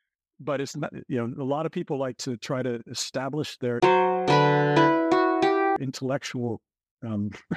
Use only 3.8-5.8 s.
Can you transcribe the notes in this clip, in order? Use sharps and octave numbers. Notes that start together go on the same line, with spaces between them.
F#3 C5
D3 B4 B5
E4 B4
F#4
G4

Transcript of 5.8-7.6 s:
intellectual um,